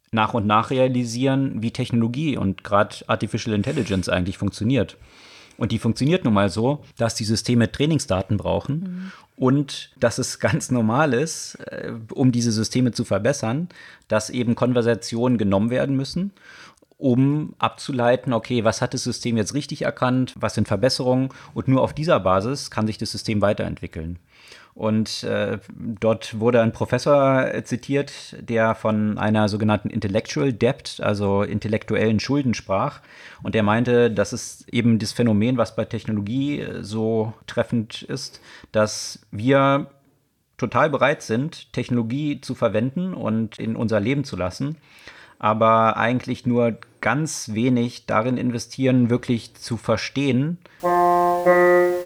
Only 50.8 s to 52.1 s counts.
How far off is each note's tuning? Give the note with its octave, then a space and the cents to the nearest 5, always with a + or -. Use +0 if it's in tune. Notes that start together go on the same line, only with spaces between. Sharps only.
F3 +10
F3 +30